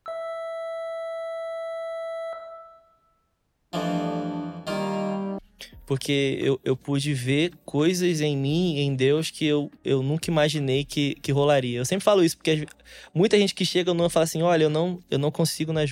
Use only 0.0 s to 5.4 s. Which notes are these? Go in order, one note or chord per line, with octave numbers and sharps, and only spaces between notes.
E5 E6
F2 E3 F3 G3 A3 D4
D#3 G3 A#3 D#4 F4